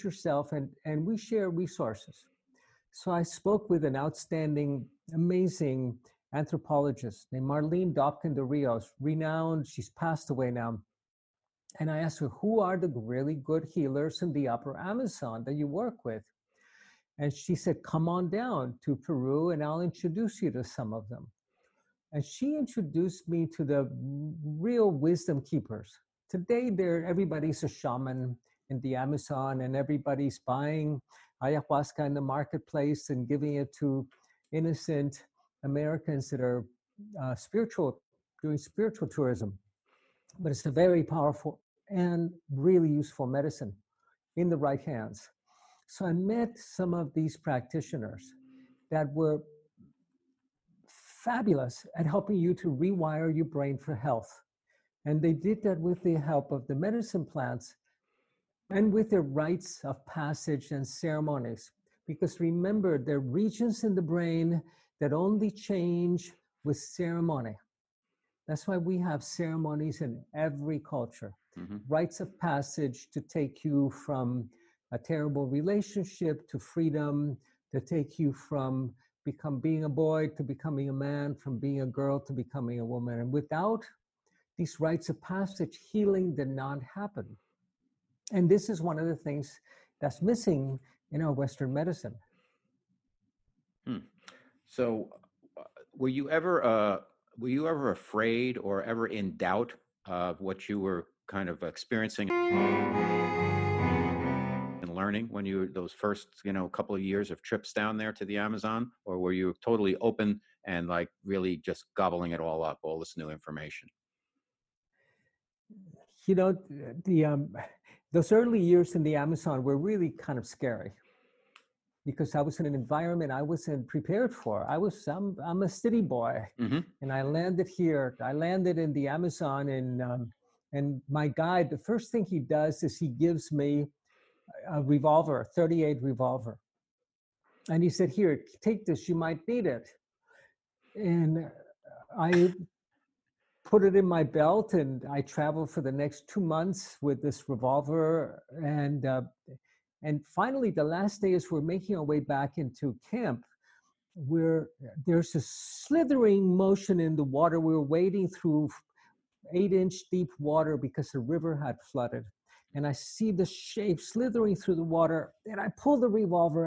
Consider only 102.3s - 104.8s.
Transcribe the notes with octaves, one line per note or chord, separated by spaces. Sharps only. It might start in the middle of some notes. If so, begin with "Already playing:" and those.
Already playing: F4
G#2 G3 B3
G#2 F3 B3 G#4
G2 D3 F3
F2 C3 D#3 B3
C3 G3 B3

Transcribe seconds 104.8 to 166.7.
and learning when you were those first you know couple of years of trips down there to the Amazon, or were you totally open and like really just gobbling it all up, all this new information? You know, the um, those early years in the Amazon were really kind of scary because I was in an environment I wasn't prepared for. I was I'm I'm a city boy, mm-hmm. and I landed here. I landed in the Amazon, and um, and my guide. The first thing he does is he gives me a revolver, a 38 revolver, and he said, "Here, take this. You might need it." And I put it in my belt, and I traveled for the next two months with this revolver, and. Uh, and finally, the last day, as we're making our way back into camp, where there's a slithering motion in the water. We were wading through eight inch deep water because the river had flooded. And I see the shape slithering through the water. And I pull the revolver